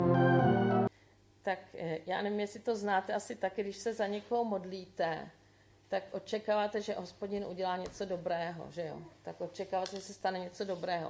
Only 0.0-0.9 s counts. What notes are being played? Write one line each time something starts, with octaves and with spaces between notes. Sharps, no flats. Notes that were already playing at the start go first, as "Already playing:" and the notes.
Already playing: F2 C3 F3
G5
A#2 G3 F#5
E5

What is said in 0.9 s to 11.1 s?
tak eh, já nevím, jestli to znáte asi taky, když se za někoho modlíte, tak očekáváte, že hospodin udělá něco dobrého, že jo? Tak očekáváte, že se stane něco dobrého.